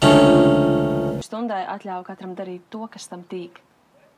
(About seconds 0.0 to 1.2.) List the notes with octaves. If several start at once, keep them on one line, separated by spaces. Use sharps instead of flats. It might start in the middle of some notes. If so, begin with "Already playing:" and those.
C#2 D3 D#3 F3 A3 C#4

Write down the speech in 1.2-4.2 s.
stundai atļāva katram darīt to, kas tam tīk.